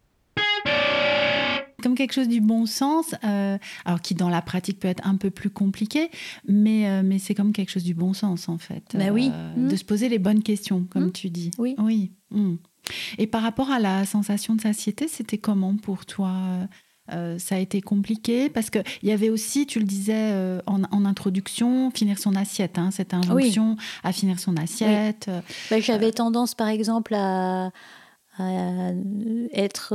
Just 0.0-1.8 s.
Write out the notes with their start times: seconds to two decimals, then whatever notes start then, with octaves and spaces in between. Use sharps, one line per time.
0.37 G#4
0.66 C#4 D5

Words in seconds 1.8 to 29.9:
comme quelque chose du bon sens, euh, alors qui dans la pratique peut être un peu plus compliqué, mais, euh, mais c'est comme quelque chose du bon sens, en fait. Bah oui. Euh, de mm. se poser les bonnes questions, comme mm. tu dis. Oui. Oui. Et par rapport à la sensation de satiété, c'était comment pour toi euh, ça a été compliqué parce qu'il y avait aussi, tu le disais euh, en, introduction, finir son assiette, hein, cette injonction à finir son assiette. Bah, j'avais euh, tendance, par exemple, à, être,